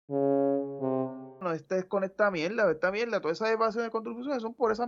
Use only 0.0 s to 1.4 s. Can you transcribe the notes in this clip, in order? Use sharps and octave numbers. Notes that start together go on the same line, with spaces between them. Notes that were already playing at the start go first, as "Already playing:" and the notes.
C#3
C3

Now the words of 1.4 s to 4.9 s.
no estés con esta mierda, esta mierda, todas esas evasiones de contribuciones son por esas